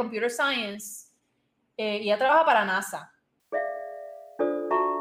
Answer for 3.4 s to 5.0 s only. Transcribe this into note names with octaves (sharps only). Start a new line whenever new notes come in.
G#4 D5 E5 F5
D4 F4 A4 C5 D5 D#6
F#4 A4 E5 A5 A#5 C#6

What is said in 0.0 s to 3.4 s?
Computer Science eh, y ella trabaja para NASA.